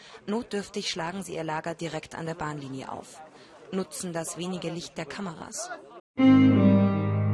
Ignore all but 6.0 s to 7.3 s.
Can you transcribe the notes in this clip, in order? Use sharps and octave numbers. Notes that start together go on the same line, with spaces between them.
G#2 D#3 C4
G3
G#2 D#3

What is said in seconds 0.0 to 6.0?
Notdürftig schlagen sie ihr Lager direkt an der Bahnlinie auf, nutzen das wenige Licht der Kameras.